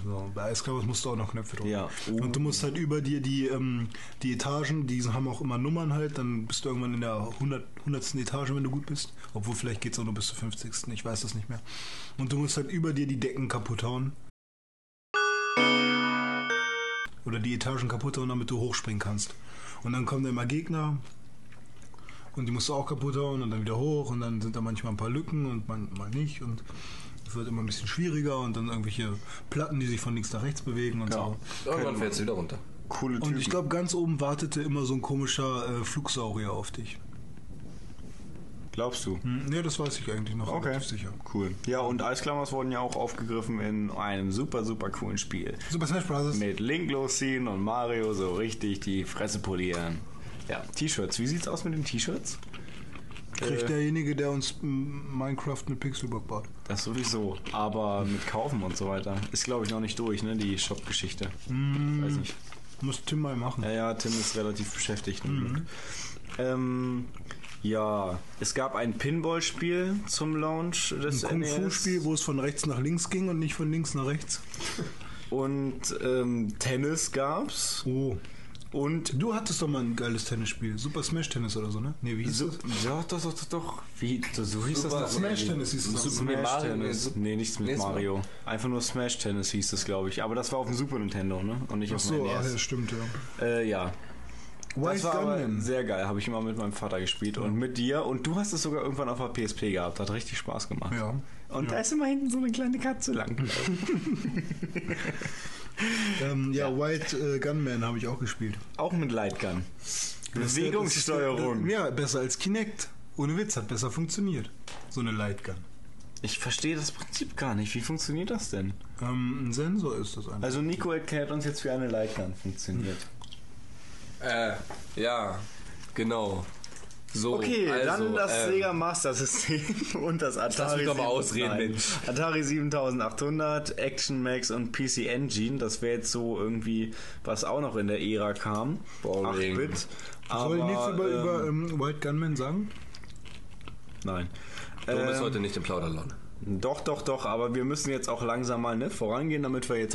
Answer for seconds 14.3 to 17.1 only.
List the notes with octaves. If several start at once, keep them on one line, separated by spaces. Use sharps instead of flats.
G#4 D6 F#6
C#3 B3 D#4 C#7 G7
A#4 G6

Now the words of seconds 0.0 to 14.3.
So, bei Eisklammers musst du auch noch Knöpfe drücken. Ja. Und du musst halt über dir die, ähm, die Etagen, die haben auch immer Nummern halt, dann bist du irgendwann in der 100, 100. Etage, wenn du gut bist. Obwohl vielleicht geht's auch nur bis zur 50. Ich weiß das nicht mehr. Und du musst halt über dir die Decken kaputt hauen